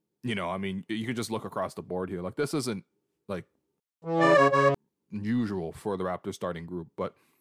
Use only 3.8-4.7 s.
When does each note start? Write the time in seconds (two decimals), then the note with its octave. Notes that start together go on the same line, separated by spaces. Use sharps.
4.05 E3
4.20 C#3 D5
4.36 C#3 C#5
4.52 C#3 C#5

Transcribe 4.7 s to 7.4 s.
usual for the Raptors starting group, but